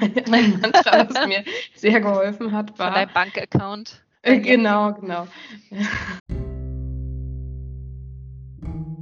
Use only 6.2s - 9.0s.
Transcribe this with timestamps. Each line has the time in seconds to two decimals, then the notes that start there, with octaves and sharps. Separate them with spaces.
6.29 C2 C3
8.62 D#3 E3